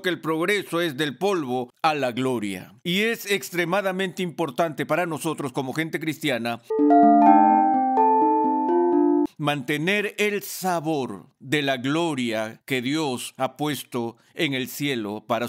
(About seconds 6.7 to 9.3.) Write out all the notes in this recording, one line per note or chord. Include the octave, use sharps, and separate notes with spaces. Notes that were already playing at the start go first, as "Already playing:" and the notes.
Already playing: A4
D4
F5
A3
A5
D#4 G5
C4
C4
A4 A5
D#4
C4
F4
D4